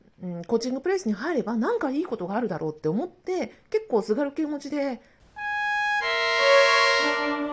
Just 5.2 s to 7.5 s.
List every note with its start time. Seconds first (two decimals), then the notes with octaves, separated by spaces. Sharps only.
5.38 G#5
6.01 A#4 E5 C6
6.39 C#5
7.01 D4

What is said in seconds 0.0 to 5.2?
うん、コーチングプレイスに入ればなんかいいことがあるだろうって思って、結構すがる気持ちで